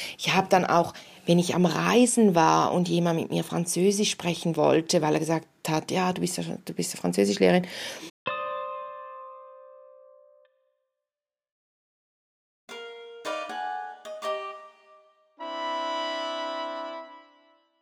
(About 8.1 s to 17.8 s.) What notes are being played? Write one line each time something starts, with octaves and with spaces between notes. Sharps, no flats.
C5 D5 D#6
A#4 F5
D#4 B4 D5 F5
A4 F#5 G#5
D#5
G4 D#5 A#5 D6
C4 D4 E4 B5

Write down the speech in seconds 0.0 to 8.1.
ich habe dann auch, wenn ich am Reisen war und jemand mit mir Französisch sprechen wollte, weil er gesagt hat, ja, du bist ja, du bist ja Französischlehrerin,